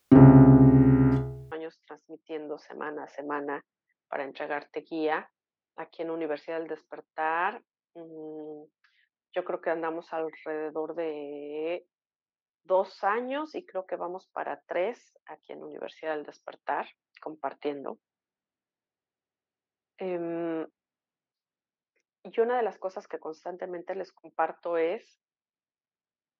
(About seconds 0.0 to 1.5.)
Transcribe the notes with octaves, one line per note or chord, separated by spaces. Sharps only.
C#2 C3